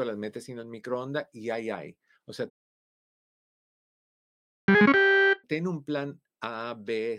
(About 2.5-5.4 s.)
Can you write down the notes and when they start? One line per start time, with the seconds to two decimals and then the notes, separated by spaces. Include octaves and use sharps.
4.68 G3
4.75 G#4
4.81 G#3
4.87 C#4
4.94 G4